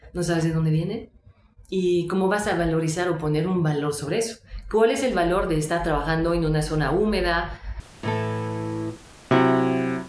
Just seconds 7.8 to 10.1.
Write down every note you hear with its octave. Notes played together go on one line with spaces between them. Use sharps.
A2 E3 A4
C3 F#3 E4 F#4